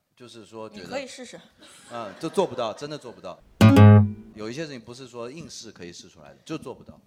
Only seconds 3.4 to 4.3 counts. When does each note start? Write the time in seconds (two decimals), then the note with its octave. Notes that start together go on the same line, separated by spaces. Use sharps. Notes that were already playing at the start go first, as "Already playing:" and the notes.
3.61 A2
3.69 C#4
3.76 G#2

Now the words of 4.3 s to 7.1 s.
有一些事情不是说硬试可以试出来的，就做不到。